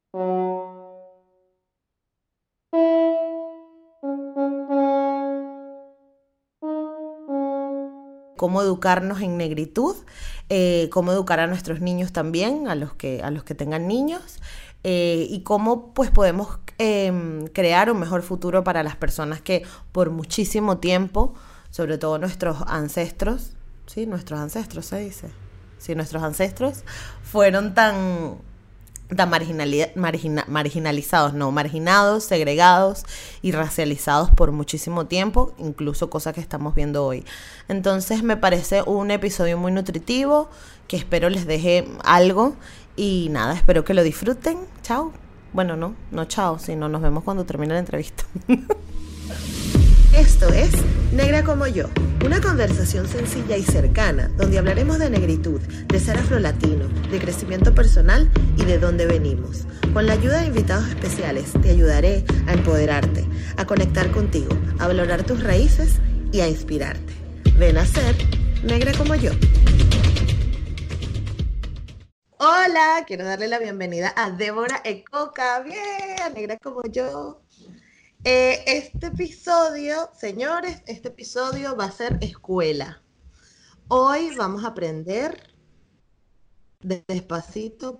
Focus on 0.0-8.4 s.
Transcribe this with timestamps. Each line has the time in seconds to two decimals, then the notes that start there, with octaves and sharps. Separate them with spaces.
0.15 F#3
2.74 E4
4.04 C#4
4.36 C#4
4.69 C#4
6.63 D#4
7.28 C#4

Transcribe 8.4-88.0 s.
cómo educarnos en negritud, eh, cómo educar a nuestros niños también, a los que, a los que tengan niños. y cómo pues podemos em, crear un mejor futuro para las personas que por muchísimo tiempo, sobre todo nuestros ancestros, sí, nuestros ancestros se dice, sí, nuestros ancestros fueron tan tan marginalizados, no, marginados, segregados y racializados por muchísimo tiempo, incluso cosas que estamos viendo hoy. Entonces me parece un episodio muy nutritivo, que espero les deje algo y nada, espero que lo disfruten. Chao. Bueno, no, no chao, sino nos vemos cuando termine la entrevista. Esto es Negra como yo, una conversación sencilla y cercana donde hablaremos de negritud, de ser afrolatino, de crecimiento personal y de dónde venimos. Con la ayuda de invitados especiales te ayudaré a empoderarte, a conectar contigo, a valorar tus raíces y a inspirarte. Ven a ser negra como yo. Hola, quiero darle la bienvenida a Débora Ecoca. Bien, negra como yo. Eh, este episodio, señores, este episodio va a ser escuela. Hoy vamos a aprender despacito,